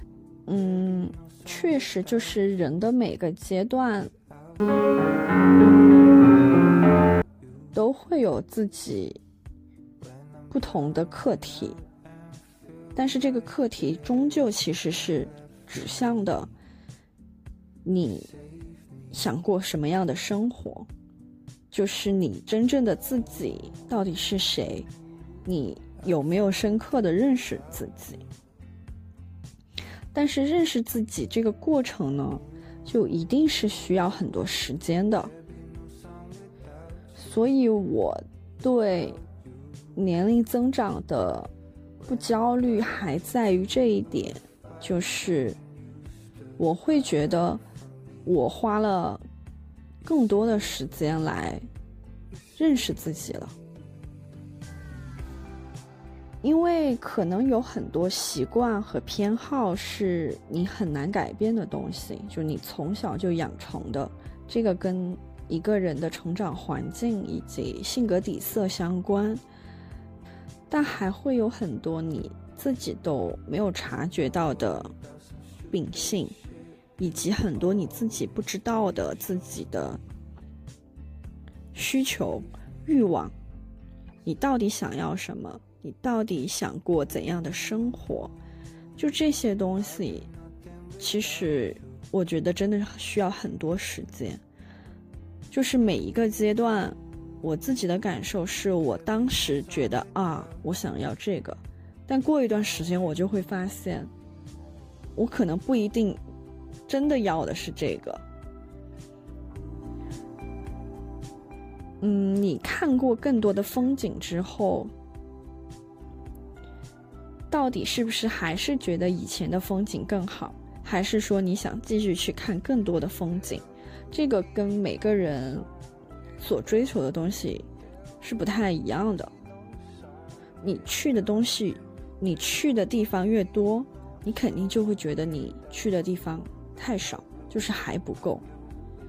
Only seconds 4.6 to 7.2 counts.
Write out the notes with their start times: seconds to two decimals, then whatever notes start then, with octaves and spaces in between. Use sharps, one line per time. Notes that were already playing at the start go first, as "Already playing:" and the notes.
Already playing: G#3
4.68 C#4
4.98 D#3
5.29 F#2
5.60 G#3
5.90 C#4
6.21 C3
6.52 F3
6.82 F2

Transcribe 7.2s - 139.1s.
都会有自己不同的课题，但是这个课题终究其实是指向的你想过什么样的生活，就是你真正的自己到底是谁，你有没有深刻的认识自己？但是认识自己这个过程呢，就一定是需要很多时间的。所以，我对年龄增长的不焦虑，还在于这一点，就是我会觉得我花了更多的时间来认识自己了，因为可能有很多习惯和偏好是你很难改变的东西，就你从小就养成的，这个跟。一个人的成长环境以及性格底色相关，但还会有很多你自己都没有察觉到的秉性，以及很多你自己不知道的自己的需求、欲望。你到底想要什么？你到底想过怎样的生活？就这些东西，其实我觉得真的需要很多时间。就是每一个阶段，我自己的感受是我当时觉得啊，我想要这个，但过一段时间我就会发现，我可能不一定真的要的是这个。嗯，你看过更多的风景之后，到底是不是还是觉得以前的风景更好，还是说你想继续去看更多的风景？这个跟每个人所追求的东西是不太一样的。你去的东西，你去的地方越多，你肯定就会觉得你去的地方太少，就是还不够。